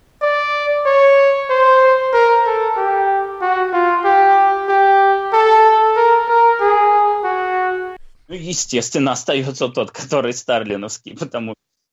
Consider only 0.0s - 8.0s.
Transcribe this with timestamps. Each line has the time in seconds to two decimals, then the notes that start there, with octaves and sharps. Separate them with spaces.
0.22 D5
0.86 C#5
1.50 C5
2.14 A#4
2.45 A4
2.77 G4
3.42 F#4
3.73 F4
4.05 G4
4.69 G4
5.33 A4
5.96 A#4
6.28 A#4
6.60 G#4
7.24 F#4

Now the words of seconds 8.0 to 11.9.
Ну, естественно, остается тот, который старлиновский, потому